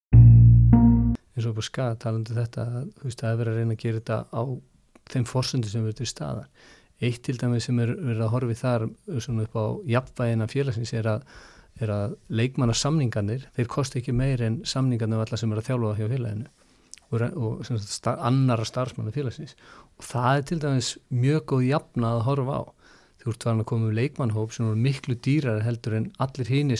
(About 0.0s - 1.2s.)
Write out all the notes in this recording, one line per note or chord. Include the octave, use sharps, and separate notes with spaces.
A#1 A#2
A#3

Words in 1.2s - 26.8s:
eins og bara skada talandu um þetta þú veist að það er verið að reyna að gera þetta á þeim fórsöndu sem verður til staðar eitt til dæmi sem er verið að horfi þar svona upp á jafnvægina félagsins er að, er að leikmanna samningarnir, þeir kosti ekki meir en samningarnir af alla sem er að þjálfa hjá félaginu og, og star, annara starfsmannu félagsins. Og það er til dæmis mjög góð jafna að horfa á. Þú ert farin að koma um leikmannhóp sem er miklu dýrar heldur en allir hínir